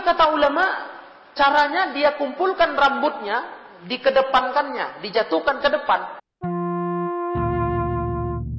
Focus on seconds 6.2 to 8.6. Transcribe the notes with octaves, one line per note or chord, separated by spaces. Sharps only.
F3 F4
A1 D2 A#2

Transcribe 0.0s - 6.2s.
kata ulama, caranya dia kumpulkan rambutnya, dikedepankannya, dijatuhkan ke depan,